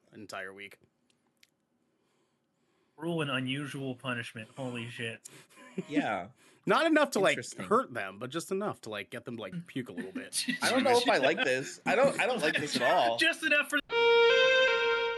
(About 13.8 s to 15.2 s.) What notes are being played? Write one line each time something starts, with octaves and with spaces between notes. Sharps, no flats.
A#4
C5
A#4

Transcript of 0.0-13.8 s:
an entire week. Rule an unusual punishment. Holy shit! yeah Not enough to like Interesting. hurt them, but just enough to like get them to like puke a little bit. I don't know if I like this. I don't. I don't like this at all. Just enough for